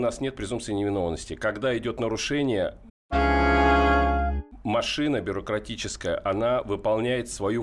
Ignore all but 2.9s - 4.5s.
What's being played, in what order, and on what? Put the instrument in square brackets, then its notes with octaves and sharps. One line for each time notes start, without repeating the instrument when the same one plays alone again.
[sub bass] C#2 [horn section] E3 F3 C#4 [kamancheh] D4 G#4 [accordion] F5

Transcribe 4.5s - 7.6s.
машина бюрократическая, она выполняет свою